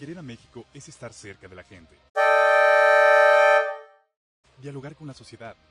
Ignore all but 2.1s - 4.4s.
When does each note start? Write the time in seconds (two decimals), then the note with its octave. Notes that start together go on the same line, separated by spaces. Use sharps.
2.16 A4 D5 D#5 G5